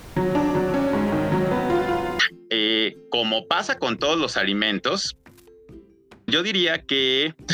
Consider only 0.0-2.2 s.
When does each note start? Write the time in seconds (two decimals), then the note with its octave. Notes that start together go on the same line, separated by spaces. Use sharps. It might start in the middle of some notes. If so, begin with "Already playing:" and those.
0.16 F#3
0.35 D4
0.55 F#3
0.74 C#4
0.93 G#2
1.12 D#3
1.32 F#3
1.51 B3
1.70 F4
1.89 F4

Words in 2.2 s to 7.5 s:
eh, como pasa con todos los alimentos, yo diría que